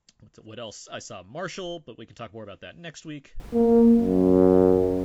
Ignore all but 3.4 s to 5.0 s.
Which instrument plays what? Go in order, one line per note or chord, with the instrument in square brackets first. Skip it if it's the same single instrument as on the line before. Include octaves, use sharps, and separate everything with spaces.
[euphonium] A#3
F#2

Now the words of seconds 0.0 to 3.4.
what else? I saw Marshall, but we can talk more about that next week.